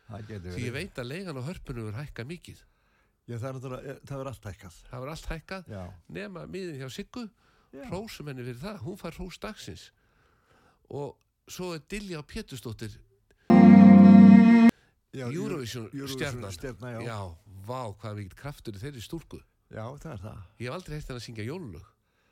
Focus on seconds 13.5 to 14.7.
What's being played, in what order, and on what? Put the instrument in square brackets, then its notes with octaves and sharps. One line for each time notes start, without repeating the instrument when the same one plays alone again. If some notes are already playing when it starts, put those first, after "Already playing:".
Already playing: [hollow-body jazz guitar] G2 F3 C4 F4 [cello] A#3
[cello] A#3